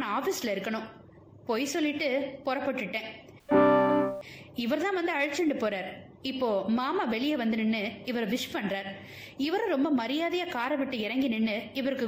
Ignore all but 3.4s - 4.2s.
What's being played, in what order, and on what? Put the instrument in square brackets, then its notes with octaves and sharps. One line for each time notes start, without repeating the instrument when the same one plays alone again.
[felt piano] C3 G3 [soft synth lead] D4 [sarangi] D5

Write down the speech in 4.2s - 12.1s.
இவர் தான் வந்து அழைச்சிட்டு போறார் இப்போ மாமா வெளியே வந்து நின்று இவரை விஷ் பண்றார் இவரு ரொம்ப மரியாதையா காரை விட்டு இறங்கி நின்று இவருக்கு